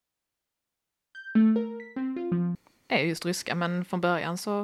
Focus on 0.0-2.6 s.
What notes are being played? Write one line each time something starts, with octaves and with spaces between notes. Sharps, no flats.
G6
A3
A#4
B6
C4
F4
F3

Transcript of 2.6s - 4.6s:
eh, är just ryska, men från början så